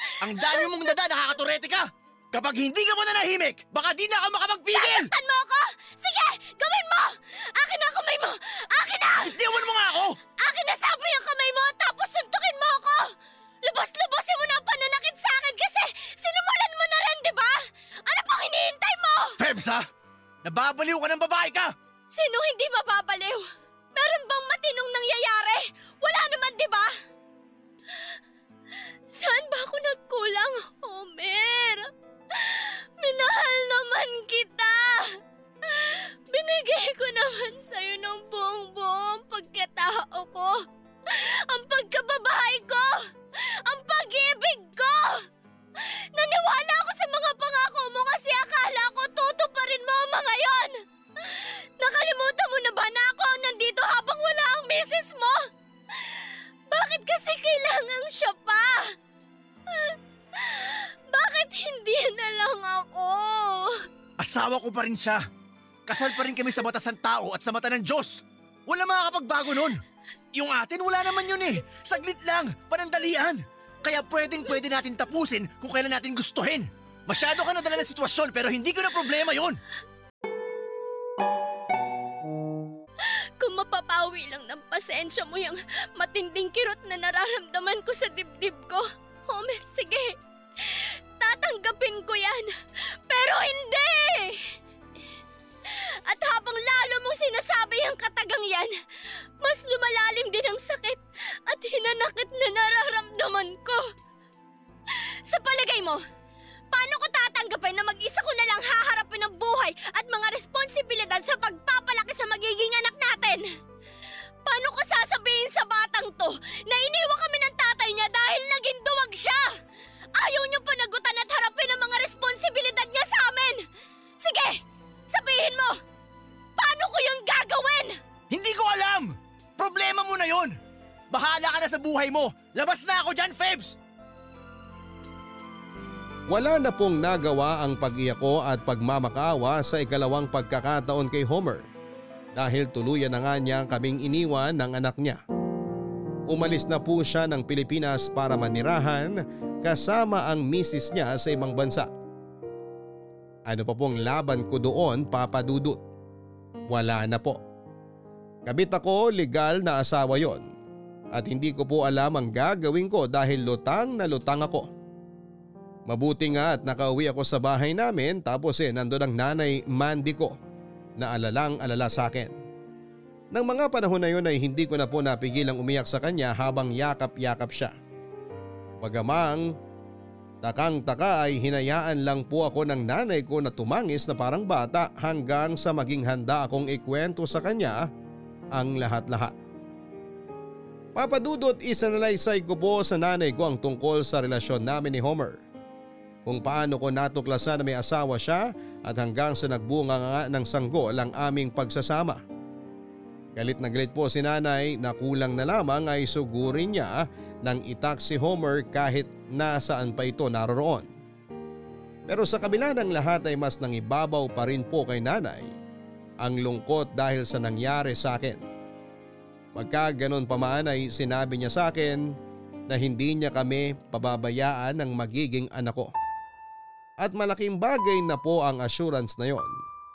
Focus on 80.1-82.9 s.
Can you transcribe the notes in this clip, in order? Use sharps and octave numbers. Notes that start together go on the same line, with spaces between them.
A4 B4
D5 G#5 B5
B2 F#5 A5
D#3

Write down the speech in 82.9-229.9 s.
Kung mapapawi lang ng pasensya mo yung matinding kirot na nararamdaman ko sa dibdib ko. Homer, sige. Tatanggapin ko yan. Pero hindi! At habang lalo mong sinasabi ang katagang yan, mas lumalalim din ang sakit at hinanakit na nararamdaman ko. Sa palagay mo, paano ko tatanggapin na mag-isa ko na lang haharapin ang buhay at mga responsibilidad sa pagpapalaki sa magiging anak natin? Paano ko sasabihin sa batang to na iniwan kami ng tatay niya dahil naging duwag siya? Ayaw niyo panagutan at harapin ang mga responsibilidad niya sa amin! Sige, sabihin mo! Paano ko yung gagawin? Hindi ko alam! Problema mo na yon. Bahala ka na sa buhay mo. Labas na ako dyan, Febs! Wala na pong nagawa ang pag-iyak ko at pagmamakaawa sa ikalawang pagkakataon kay Homer dahil tuluyan na nga niya kaming iniwan ng anak niya. Umalis na po siya ng Pilipinas para manirahan kasama ang misis niya sa ibang bansa. Ano pa pong laban ko doon papadudot? Wala na po. Kabit ako legal na asawa yon at hindi ko po alam ang gagawin ko dahil lutang na lutang ako. Mabuti nga at nakauwi ako sa bahay namin tapos eh nandun ang nanay Mandy ko na alalang alala sa akin. Nang mga panahon na yun ay hindi ko na po napigilang umiyak sa kanya habang yakap-yakap siya. Pagamang takang taka ay hinayaan lang po ako ng nanay ko na tumangis na parang bata hanggang sa maging handa akong ikwento sa kanya ang lahat-lahat. Papadudot isanalaysay ko po sa nanay ko ang tungkol sa relasyon namin ni Homer. Kung paano ko natuklasan na may asawa siya at hanggang sa nagbunga nga ng sanggol ang aming pagsasama. Galit na galit po si nanay na kulang na lamang ay sugurin niya nang itak si Homer kahit nasaan pa ito naroroon. Pero sa kabila ng lahat ay mas nangibabaw pa rin po kay nanay ang lungkot dahil sa nangyari sa akin. Pagka ganon pa man ay sinabi niya sa akin na hindi niya kami pababayaan ng magiging anak ko. At malaking bagay na po ang assurance na yon